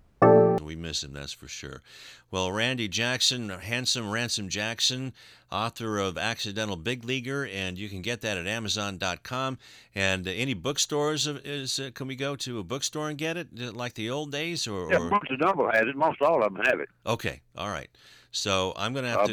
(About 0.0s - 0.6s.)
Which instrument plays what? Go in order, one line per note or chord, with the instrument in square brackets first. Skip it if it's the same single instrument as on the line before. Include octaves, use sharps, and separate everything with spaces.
[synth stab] A#2 F3 A3 D4 A4 [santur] G4